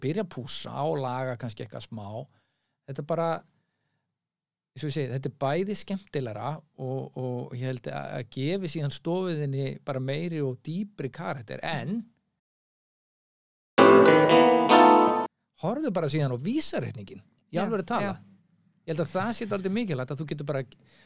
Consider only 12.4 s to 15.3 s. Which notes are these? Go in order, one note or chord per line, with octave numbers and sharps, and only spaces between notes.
F2 A2 C4 C#4 G4 B4
D#3 B4
E3 A#3 B3
A3 B3 D#4 F4 A4